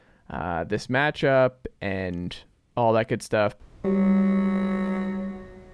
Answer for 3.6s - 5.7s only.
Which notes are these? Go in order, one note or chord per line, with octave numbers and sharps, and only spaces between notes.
F#3 G3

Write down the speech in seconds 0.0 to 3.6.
uh, this matchup and all that good stuff.